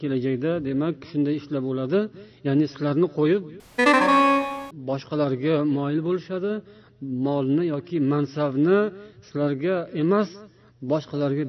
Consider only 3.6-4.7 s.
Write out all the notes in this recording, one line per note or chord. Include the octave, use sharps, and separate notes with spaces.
B3
D4
C4
F#3
C#4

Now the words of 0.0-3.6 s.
kelajakda demak shunday ishlar bo'ladi. Ya'ni sizlarni qo'yib